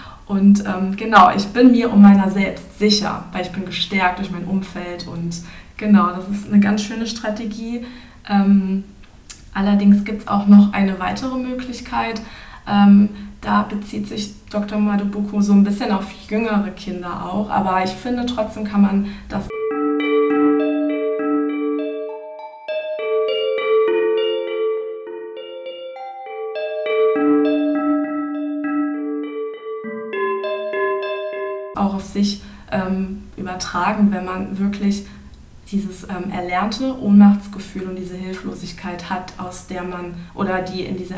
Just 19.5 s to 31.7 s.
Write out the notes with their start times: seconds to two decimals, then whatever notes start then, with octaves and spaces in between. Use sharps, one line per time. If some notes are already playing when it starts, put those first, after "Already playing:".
Already playing: A4
19.71 D4
20.00 A4
20.30 D4
20.60 D#5
20.90 A4
21.19 D4
21.49 A4
21.79 D#5
22.09 A5
22.39 A5
22.68 D#5
22.99 A4
23.28 C5
23.58 A4
23.88 F4
24.17 C5
24.47 A4
24.77 A4
25.07 F4
25.37 C5
25.66 C5
25.96 G5
26.26 A4
26.55 D#5
26.86 A4
27.16 D4
27.45 D#5
27.75 D4
28.04 D4
28.35 D#5
28.64 D4
28.94 A4
29.24 A4
29.54 A4
29.84 A3
30.13 G4
30.44 D#5
30.73 G4
31.03 D#5
31.33 G4